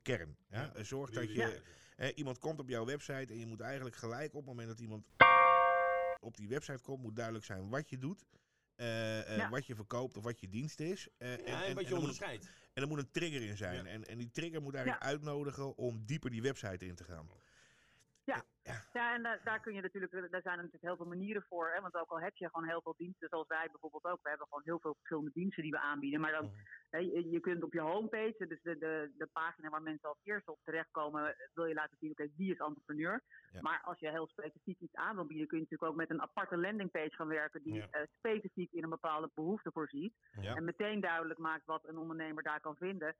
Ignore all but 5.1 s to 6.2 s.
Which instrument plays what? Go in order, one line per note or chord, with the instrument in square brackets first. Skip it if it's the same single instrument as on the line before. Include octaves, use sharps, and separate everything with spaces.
[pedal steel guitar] C5 F5 A#5 C#6 D6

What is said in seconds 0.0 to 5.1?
kern. Ja? Ja. Eh, Zorg dat je, iemand komt op jouw website en je moet eigenlijk gelijk op het moment dat iemand